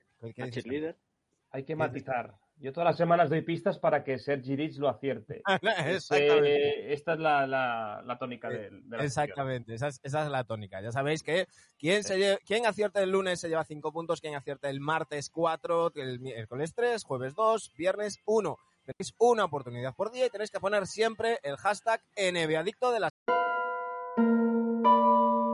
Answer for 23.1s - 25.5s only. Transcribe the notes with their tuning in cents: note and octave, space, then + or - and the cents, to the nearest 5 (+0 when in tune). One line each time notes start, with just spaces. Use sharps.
B4 +15 F5 +0
A#3 -30 A#4 +0
D5 +0 B5 +0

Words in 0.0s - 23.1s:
¿Qué- qué. Hay que matizar. Yo todas las semanas doy pistas para que Sergi Rich lo acierte. Exactamente. Eh, esta es la, la, la tónica de, de la sección. Exactamente, esa es, esa es la tónica. Ya sabéis que quien, se lle- quien acierte el lunes se lleva 5 puntos, quien acierte el martes 4, el miércoles 3, jueves 2, viernes 1. Tenéis una oportunidad por día y tenéis que poner siempre el hashtag NBAdicto de la